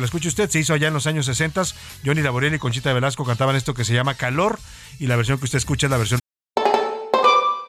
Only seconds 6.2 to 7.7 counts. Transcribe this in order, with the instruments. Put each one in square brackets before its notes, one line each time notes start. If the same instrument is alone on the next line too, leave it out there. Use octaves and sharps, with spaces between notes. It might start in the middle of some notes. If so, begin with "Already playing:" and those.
[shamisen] A4
G#4
A4
C5
[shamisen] B4 [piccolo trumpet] D6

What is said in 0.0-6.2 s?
la escuche usted. Se hizo allá en los años 60. Johnny Laboriel y Conchita Velasco cantaban esto que se llama Calor. Y la versión que usted escucha es la versión